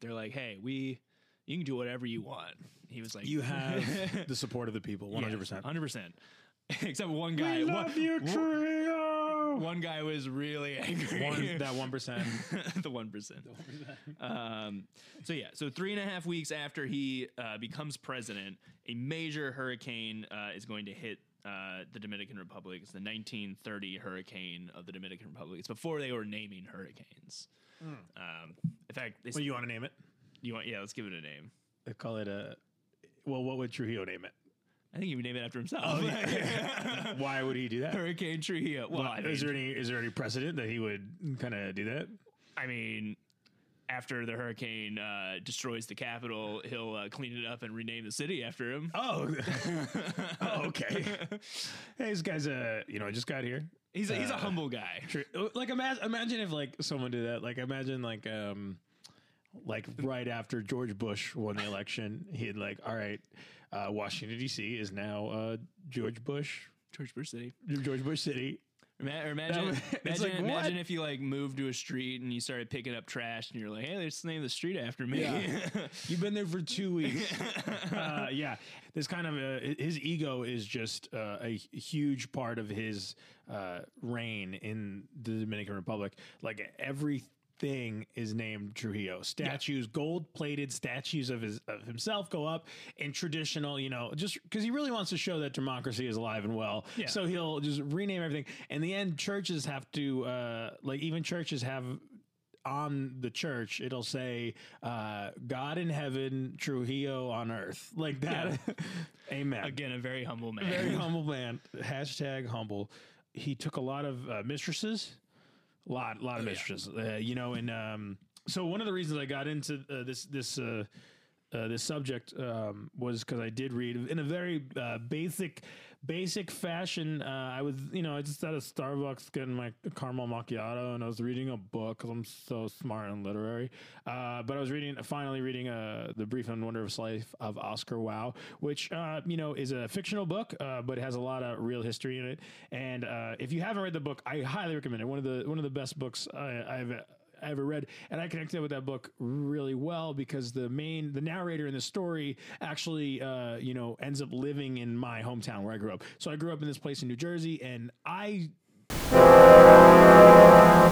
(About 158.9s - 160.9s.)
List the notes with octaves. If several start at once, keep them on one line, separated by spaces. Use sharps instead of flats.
B2 E3 F3 G#3 C4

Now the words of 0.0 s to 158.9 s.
They're like, hey, we you can do whatever you want. He was like, you have the support of the people, one hundred percent. hundred percent. Except one guy. one, you, Trujillo. one guy was really angry. One that one percent. the one percent. Um, so yeah, so three and a half weeks after he uh, becomes president, a major hurricane uh, is going to hit uh, the Dominican Republic. It's the 1930 hurricane of the Dominican Republic. It's before they were naming hurricanes. Um, in fact, they, Well, you want to name it? you want yeah, let's give it a name. They call it a. Well, what would Trujillo name it? I think he would name it after himself. Why would he do that? Hurricane Trujillo. Well, I mean, is there any is there any precedent that he would kind of do that? I mean, after the hurricane uh, destroys the capital, he'll uh, clean it up and rename the city after him. Oh, oh okay. hey, this guy's a you know I just got here. He's a, he's Uh, a humble guy. Like imagine imagine if like someone did that. Like imagine like um like right after George Bush won the election, he had like, all right, uh, Washington D.C. is now uh, George Bush, George Bush City. George Bush City. Ima- imagine, imagine, like, imagine if you like moved to a street and you started picking up trash and you're like, hey, let's name the street after me. You've been there for two weeks. uh, yeah, this kind of uh, his ego is just uh, a huge part of his uh, reign in the Dominican Republic. Like everything is named Trujillo. Statues, gold plated statues of his of himself go up in traditional, you know, just because he really wants to show that democracy is alive and well. Yeah. So he'll just rename everything. In the end, churches have to uh, like even churches have on the church it'll say uh god in heaven trujillo on earth like that amen Again, a very humble man. very humble man hashtag humble he took a lot of uh, mistresses a lot lot of mistresses. Uh, you know and um so one of the reasons i got into uh, this this uh uh, this subject um, was because I did read in a very uh, basic, basic fashion. Uh, I was, you know, I just at a Starbucks getting my caramel macchiato, and I was reading a book because I'm so smart and literary. Uh, but I was reading, finally reading uh, the Brief and Wondrous Life of Oscar Wilde, which you know is a fictional book, but it has a lot of real history in it. And if you haven't read the book, I highly recommend it. One of the one of the best books I, I've I ever read, and I connected with that book really well because the main the narrator in the story actually uh, you know ends up living in my hometown where I grew up. So I grew up in this place in New Jersey, and I